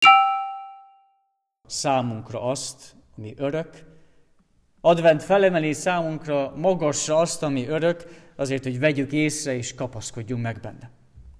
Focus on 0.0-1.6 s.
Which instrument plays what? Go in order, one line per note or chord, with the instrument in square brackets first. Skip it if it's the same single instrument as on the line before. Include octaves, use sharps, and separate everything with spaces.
[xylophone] G5 E6 D7 F7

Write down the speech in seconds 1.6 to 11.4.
számunkra azt, ami örök, advent felemeli számunkra magasra azt, ami örök, azért, hogy vegyük észre és kapaszkodjunk meg benne.